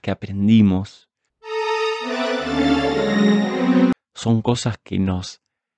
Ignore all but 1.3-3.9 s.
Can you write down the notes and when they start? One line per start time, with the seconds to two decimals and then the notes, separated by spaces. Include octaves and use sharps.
1.41 A4 A#5 D#6
2.00 B3 C4 E5 D6 F#6 A6
2.39 D#2 D3 C#4 A4 F5 A6
2.86 F#3 G#3 A#6
3.36 F#3 B3 C4